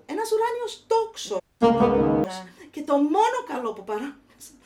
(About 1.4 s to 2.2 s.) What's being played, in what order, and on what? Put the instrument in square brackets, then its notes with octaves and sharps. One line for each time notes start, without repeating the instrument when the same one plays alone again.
[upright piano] C#2 [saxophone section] A#3
[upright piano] C#2 [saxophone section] B3
[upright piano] D#3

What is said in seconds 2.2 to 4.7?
Ναι. Και το μόνο καλό που παρά...